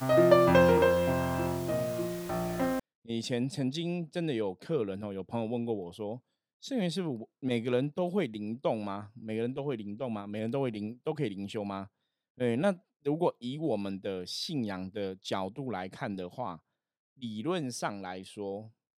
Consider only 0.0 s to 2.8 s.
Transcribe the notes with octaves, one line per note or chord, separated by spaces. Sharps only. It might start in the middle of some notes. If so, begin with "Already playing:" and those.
Already playing: C3
D#5
F3
D5
F2
C5
A#4
F2 C5
C3
F3
A#2 D#5
F3
A#1
C4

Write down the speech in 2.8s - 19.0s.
以前曾经真的有客人哦，有朋友问过我说。圣元师傅，每个人都会灵动吗？每个人都会灵动吗？每个人都会灵都可以灵修吗？对，那如果以我们的信仰的角度来看的话，理论上来说，